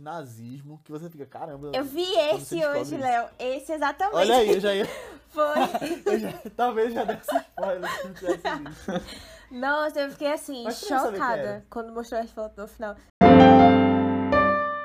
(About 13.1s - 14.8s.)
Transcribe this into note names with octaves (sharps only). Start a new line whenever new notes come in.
G2 F3 A3 C4 F5
G5
F5
D5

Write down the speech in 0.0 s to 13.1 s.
nazismo, que você fica, caramba. Eu vi esse hoje. Léo. Esse exatamente. Olha aí, eu já ia. Foi. eu já- talvez já desse spoiler se não tivesse visto. Nossa, eu fiquei assim, Mas chocada quando mostrou as fotos no final.